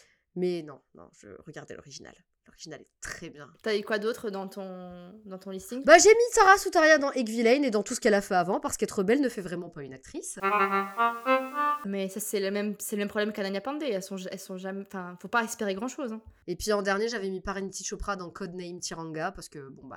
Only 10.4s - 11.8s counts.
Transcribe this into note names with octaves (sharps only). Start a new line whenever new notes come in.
G3
G#3
G3
G3
A#3
C4
D4